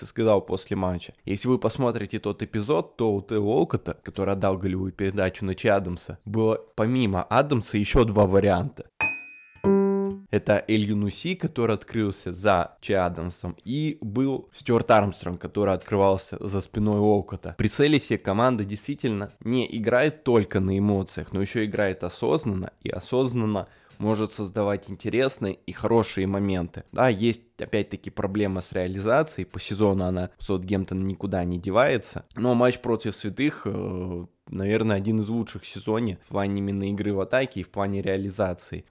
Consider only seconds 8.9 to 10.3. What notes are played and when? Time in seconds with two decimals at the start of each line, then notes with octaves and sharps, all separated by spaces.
9.01 D#7
9.64 G3